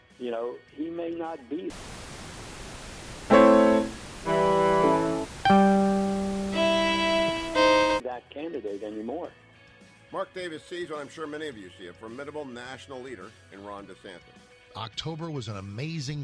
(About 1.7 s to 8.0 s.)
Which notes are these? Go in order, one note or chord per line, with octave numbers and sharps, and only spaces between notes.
A3 C4 E4 C5 C#5
E3 G3 B5
C#4 E4 A4
G3 G5
E4 E5
D#4 C5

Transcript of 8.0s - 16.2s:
that candidate anymore. Mark Davis sees what I'm sure many of you see a formidable national leader in Ron DeSantis. October was an amazing